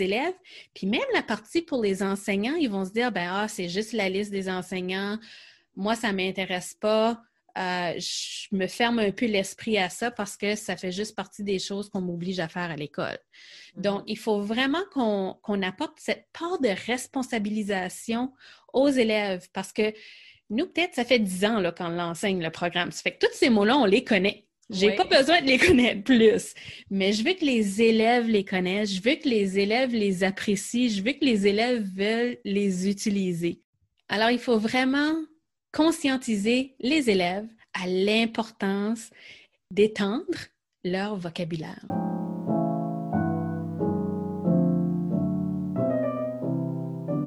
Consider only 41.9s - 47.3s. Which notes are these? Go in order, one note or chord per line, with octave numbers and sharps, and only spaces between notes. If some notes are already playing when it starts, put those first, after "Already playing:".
Already playing: G#2 F3 A3 C#4 G5
C#3 E3 A3 C#4
G2 E3 A3 F#5
F#2 D#3 G#3 C#4
F2 D3 F3 A3 C4 E5
F#2 D3 F#3 A3
B2 G3 C4 E5
D#5
D5
D#5
C3 E3 G3
D3 F#3 B3 D5